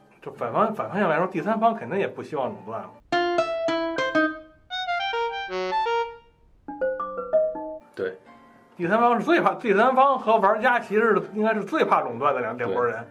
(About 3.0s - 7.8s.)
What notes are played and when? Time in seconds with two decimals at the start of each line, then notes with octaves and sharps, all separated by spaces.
3.12 F4
3.38 E5
3.68 E4
3.98 C5
4.15 D#4
4.72 F#5
4.88 F5
5.00 G5
5.13 A#4
5.32 G5
5.50 F#3
5.72 A5
5.86 A#4
6.68 D4
6.81 C5
7.00 D6
7.17 B4
7.33 D#5
7.55 D#4